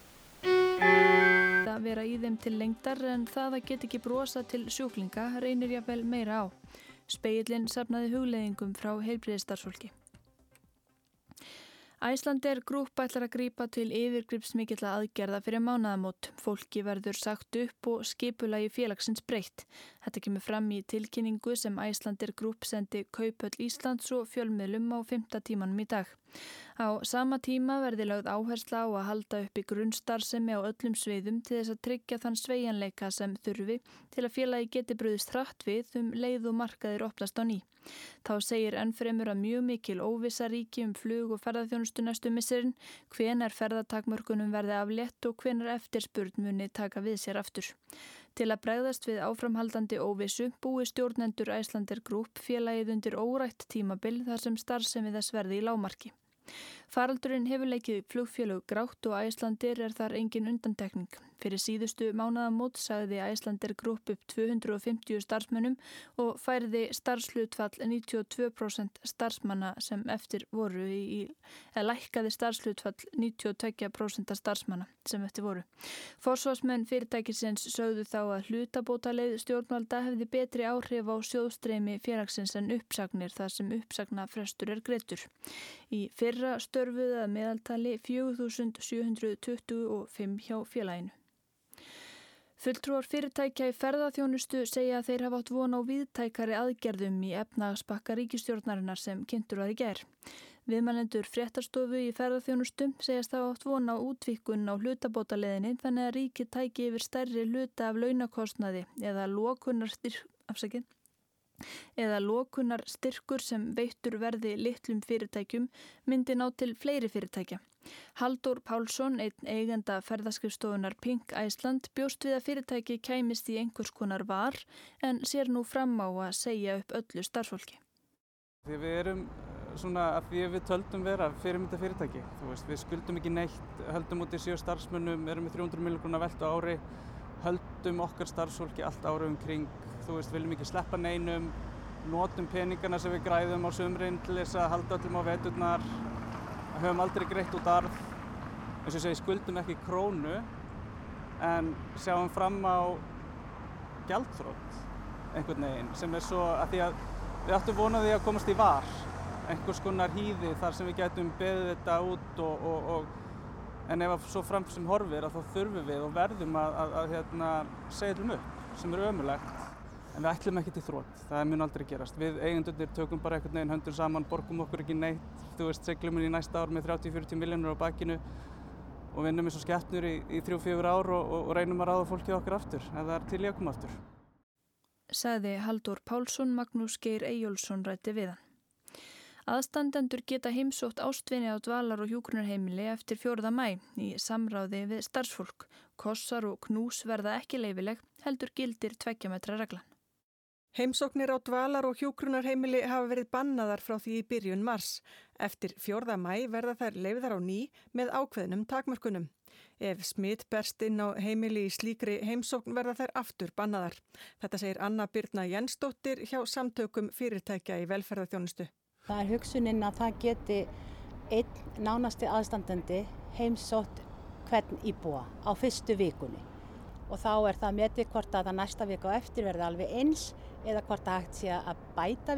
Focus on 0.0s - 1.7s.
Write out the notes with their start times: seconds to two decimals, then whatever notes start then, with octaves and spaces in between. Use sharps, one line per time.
0.44 F#4
0.81 F#3 G4 G#5 A6
1.21 G6 C#7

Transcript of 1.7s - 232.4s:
að vera í þeim til lengdar en það að get ekki brosa til sjúklinga reynir jáfnvel meira á. Speillin sapnaði hugleðingum frá heilbriðstarfsfólki. Æslander grúp ætlar að grýpa til yfirgripsmikilla aðgerða fyrir mánaðamót. Fólki verður sagt upp og skipulagi félagsins breytt. Þetta kemur fram í tilkynningu sem Æslander grúp sendi Kaupöll Íslands og fjölmiðlum á 5. tímanum í dag. Á sama tíma verði lögð áhersla á að halda upp í grunnstarfsemi á öllum sviðum til þess að tryggja þann sveianleika sem þurfi til að félagi geti bröðist hratt við um leið og markaðir opnast á ný. Þá segir ennfremur að mjög mikil óvisa ríki um flug og ferðarþjónustu næstu missurinn, hven er ferðartakmörkunum verði aflétt og hven er eftirspurn muni taka við sér aftur. Til að bregðast við áframhaldandi óvissu búi stjórnendur Æslandir Grúp félagið undir órætt tímabil þar sem starfsemi þess verði í lámarki. Faraldurinn hefur leikið flugfélög grátt og Æslandir er þar engin undantekning. Fyrir síðustu mánaðamót sagði Æslandir grúp upp 250 starfsmönnum og færði starfslutfall 92% starfsmanna sem eftir voru í, eða lækkaði starfslutfall 92% starfsmanna sem eftir voru. Forsvarsmenn fyrirtækisins sögðu þá að hlutabótaleið stjórnvalda hefði betri áhrif á sjóðstreymi félagsins en uppsagnir þar sem uppsagna frestur er greitur. Í fyrra störfuð að meðaltali 4725 hjá félaginu. Fulltrúar fyrirtækja í ferðarþjónustu segja að þeir hafa átt von á viðtækari aðgerðum í efnagsbakka ríkistjórnarinnar sem kynntur var í gerð. Viðmælendur fréttastofu í ferðarþjónustu segjast það átt von á útvikun á hlutabótaleðinni þannig að ríki tæki yfir stærri hluta af launakostnaði eða lókunar styrk, eða lókunar styrkur sem veittur verði litlum fyrirtækjum myndi ná til fleiri fyrirtækja. Haldur Pálsson, einn eigenda ferðaskrifstofunar Pink Æsland, bjóst við að fyrirtæki kæmist í einhvers konar var en sér nú fram á að segja upp öllu starfsfólki. Því við erum svona að því við töldum vera fyrirmynda fyrirtæki. Veist, við skuldum ekki neitt, höldum út í sjö starfsmönnum, erum með 300 miljónar veldu ári, höldum okkar starfsfólki allt ára um kring þú veist, viljum ekki sleppa neinum, notum peningana sem við græðum á sömurinn til þess að halda öllum á veturnar, höfum aldrei greitt út arð, eins og segi skuldum ekki krónu en sjáum fram á gjaldþrótt einhvern veginn sem er svo að því að við ættum vonaði að komast í var, einhvers konar hýði þar sem við getum beðið þetta út og, og, og en ef svo fram sem horfir að þá þurfum við og verðum að, að, að hérna, til mjög sem er ömulegt en við ætlum ekki til þrótt, það mun aldrei gerast. Við eigendunir tökum bara einhvern veginn höndur saman, borgum okkur ekki neitt, þú veist, seglum við í næsta ár með 30-40 miljónur á bakinu og vinnum eins og skeppnur í, í 3-4 ár og, og, og reynum að ráða fólkið okkar aftur, ef það er til í koma aftur. Saði Haldur Pálsson, Magnús Geir Eyjólfsson rætti við hann. Aðstandendur geta heimsótt ástvinni á dvalar og hjúgrunarheimili eftir fjóruða mæ í samráði við starfsfólk. Kossar og knús verða ekki leifileg, heldur gildir tvekkjametra reglan. Heimsóknir á dvalar og hjókrunarheimili hafa verið bannaðar frá því í byrjun mars. Eftir fjórða mæ verða þær leiðar á ný með ákveðnum takmörkunum. Ef smitt berst inn á heimili í slíkri heimsókn verða þær aftur bannaðar. Þetta segir Anna Byrna Jensdóttir hjá samtökum fyrirtækja í velferðarþjónustu. Það er hugsuninn að það geti einn nánasti aðstandandi heimsótt hvern íbúa á fyrstu vikunni og þá er það metið hvort að það næsta vika og eftir verði alveg eins eða hvort það hægt sé að bæta